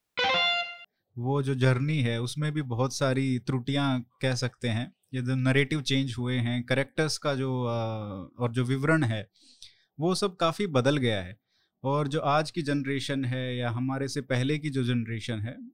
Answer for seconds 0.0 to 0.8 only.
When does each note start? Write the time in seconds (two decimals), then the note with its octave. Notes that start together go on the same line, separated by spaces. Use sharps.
0.19 B4
0.24 G5
0.29 C5
0.34 F5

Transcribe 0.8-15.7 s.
वो जो जर्नी है उसमें भी बहुत सारी त्रुटियाँ कह सकते हैं। ये जो नरेटिव चेंज हुए हैं करेक्टर्स का जो uh, और जो विवरण है वो सब काफ़ी बदल गया है। और जो आज की जनरेशन है या हमारे से पहले की जो जनरेशन है,